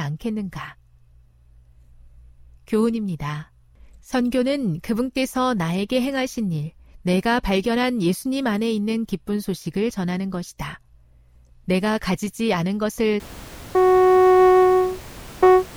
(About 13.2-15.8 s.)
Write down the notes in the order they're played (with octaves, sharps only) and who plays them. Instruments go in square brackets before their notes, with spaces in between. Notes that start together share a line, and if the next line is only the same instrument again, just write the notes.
[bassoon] F#4
F#4